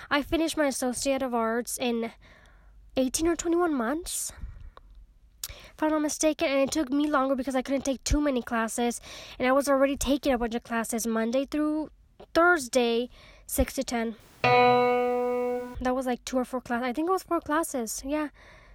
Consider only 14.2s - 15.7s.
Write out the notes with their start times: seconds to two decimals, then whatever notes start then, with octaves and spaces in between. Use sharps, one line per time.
14.44 B3